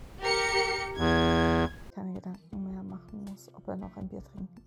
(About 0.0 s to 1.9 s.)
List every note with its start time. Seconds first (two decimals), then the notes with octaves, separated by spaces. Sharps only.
0.22 G4 A#4 C#7
0.98 E2 G#6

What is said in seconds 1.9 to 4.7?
keine Gedanken mehr machen muss, ob er noch ein Bier trinken